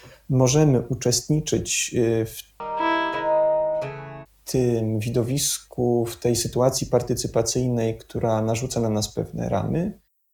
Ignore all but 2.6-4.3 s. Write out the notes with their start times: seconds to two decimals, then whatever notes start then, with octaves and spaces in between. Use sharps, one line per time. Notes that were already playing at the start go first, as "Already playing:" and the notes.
Already playing: D#3 G3 A#3 D#4
2.79 E4
3.13 D#3 G#3 C4 D#4
3.82 C#3 E3 A3